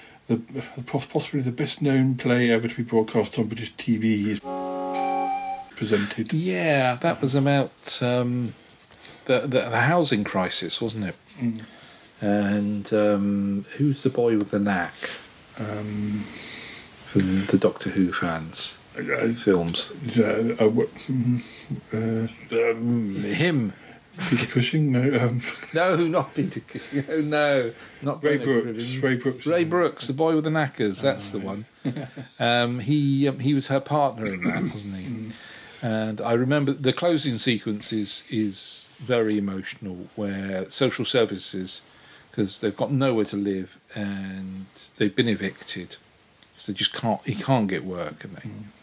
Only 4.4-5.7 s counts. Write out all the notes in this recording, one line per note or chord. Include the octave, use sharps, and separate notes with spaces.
F#3 C#4 G#4
G5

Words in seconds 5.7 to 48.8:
presented. Yeah, that was about um, the, the the housing crisis, wasn't it? Mm. And um, who's the boy with the knack Um, from the Doctor Who fans? Uh, uh, what, mm, uh, Um, him. Peter Cushing? No. Um, No, not Peter. Cushing. Oh, no, not Ray Brooks. Cribbins. Ray Brooks. Ray Brooks, the boy with the knackers. That's the one. Um, he um, he was her partner in that, wasn't he? And I remember the closing sequence is is very emotional, where social services, because they've got nowhere to live and they've been evicted, so they just can't he can't get work, and they